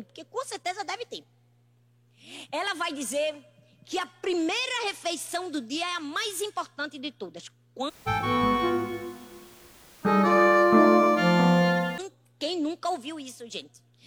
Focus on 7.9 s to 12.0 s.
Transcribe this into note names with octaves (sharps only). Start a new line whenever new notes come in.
A1 G#2 A4 G5 G#5
B3 F#4 C#6
G#3
F4
G3 D#4 G#4 A4
F4 D5
A3 D#4 D5
F3 F4
B3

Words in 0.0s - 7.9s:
porque com certeza deve ter, ela vai dizer que a primeira refeição do dia é a mais importante de todas.